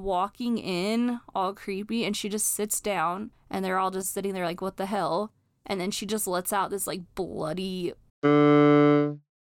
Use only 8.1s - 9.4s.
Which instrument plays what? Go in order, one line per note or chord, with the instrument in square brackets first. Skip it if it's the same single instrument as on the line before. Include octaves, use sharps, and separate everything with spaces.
[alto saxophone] D3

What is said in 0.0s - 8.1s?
walking in all creepy and she just sits down and they're all just sitting there like what the hell? And then she just lets out this like bloody